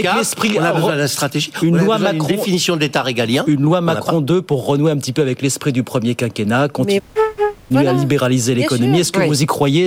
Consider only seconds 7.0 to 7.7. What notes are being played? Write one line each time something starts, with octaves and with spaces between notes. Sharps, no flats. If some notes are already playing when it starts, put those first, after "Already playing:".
A4
G#4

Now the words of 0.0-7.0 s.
cap, on a besoin d'une stratégie, Une on loi Macron. définition de l'État régalien. Une loi Macron 2 pour renouer un petit peu avec l'esprit du premier quinquennat, continuer